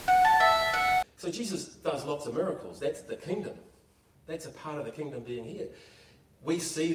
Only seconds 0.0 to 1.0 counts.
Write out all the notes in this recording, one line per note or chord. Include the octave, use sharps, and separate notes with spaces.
F#5
A5
E5
F#5